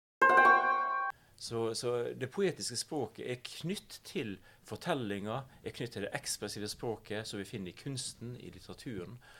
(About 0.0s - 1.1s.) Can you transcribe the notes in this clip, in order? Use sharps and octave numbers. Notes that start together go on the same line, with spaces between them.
C5
F#5
G5
C#6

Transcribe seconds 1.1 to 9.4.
Så, så, det poetiske språket er knytt til fortellinger, er knytt til det ekspressive språket som vi finner i kunsten, i litteraturen.